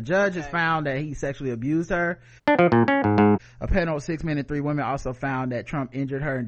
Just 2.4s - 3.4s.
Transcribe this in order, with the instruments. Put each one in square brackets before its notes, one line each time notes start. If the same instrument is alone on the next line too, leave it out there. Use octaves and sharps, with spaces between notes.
[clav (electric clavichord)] D4
F3
A#2
C#4
G#2
G#2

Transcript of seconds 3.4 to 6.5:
A panel of six men and three women also found that Trump injured her and